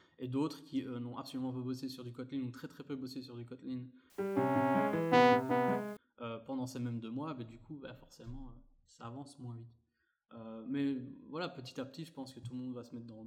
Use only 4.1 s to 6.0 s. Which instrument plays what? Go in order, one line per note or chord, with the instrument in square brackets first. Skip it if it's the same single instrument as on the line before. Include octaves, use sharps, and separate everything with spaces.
[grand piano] G3
[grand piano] C3 [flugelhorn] C#4
[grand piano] C3
G#3
E3
[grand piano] C3 [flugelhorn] B3
[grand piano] C3
[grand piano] C3 [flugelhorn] B3
[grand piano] G#3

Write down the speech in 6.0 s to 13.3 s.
euh, pendant ces mêmes deux mois, bah, du coup, bah, forcément, euh, ça avance moins vite. Mais voilà, petit à petit, je pense que tout le monde va se mettre dans le